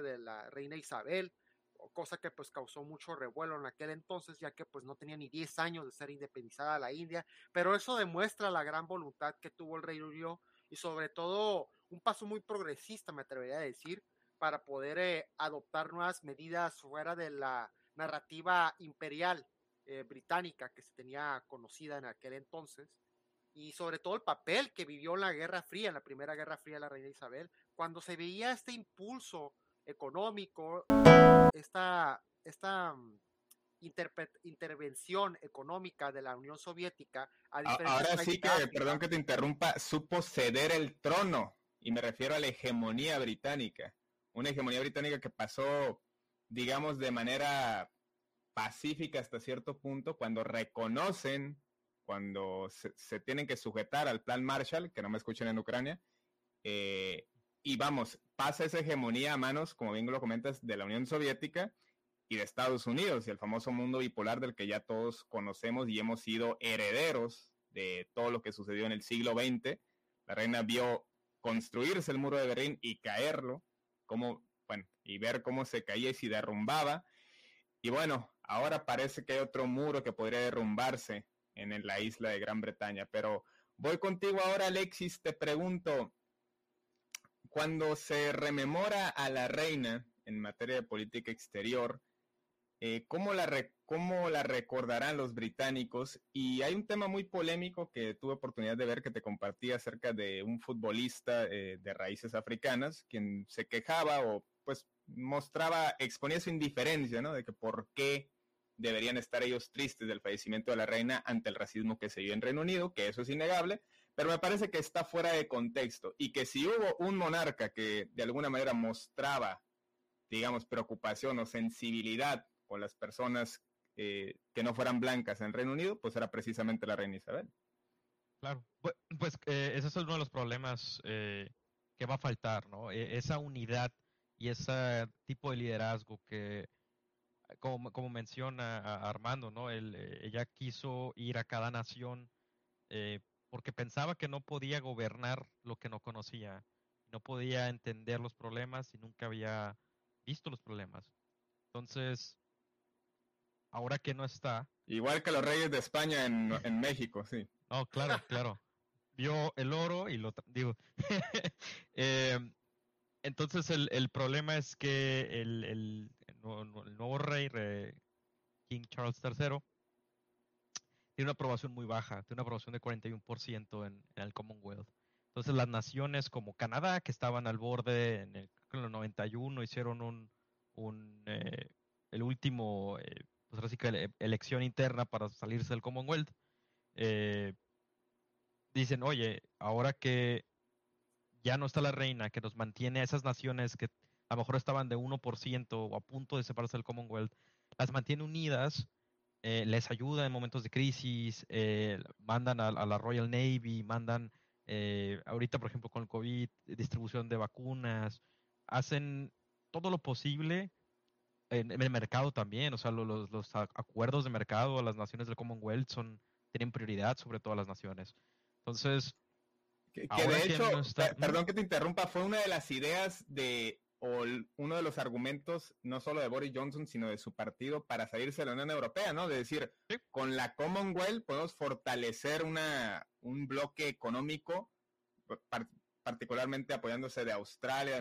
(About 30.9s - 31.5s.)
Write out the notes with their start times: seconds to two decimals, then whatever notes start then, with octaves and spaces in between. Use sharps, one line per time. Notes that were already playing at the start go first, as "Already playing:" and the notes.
Already playing: A3 C#4
31.05 E3 B3 E4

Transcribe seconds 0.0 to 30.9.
de la reina Isabel, cosa que pues causó mucho revuelo en aquel entonces, ya que pues no tenía ni 10 años de ser independizada la India, pero eso demuestra la gran voluntad que tuvo el rey Unido y sobre todo un paso muy progresista, me atrevería a decir, para poder eh, adoptar nuevas medidas fuera de la narrativa imperial eh, británica que se tenía conocida en aquel entonces y sobre todo el papel que vivió en la Guerra Fría, en la Primera Guerra Fría de la Reina Isabel, cuando se veía este impulso económico,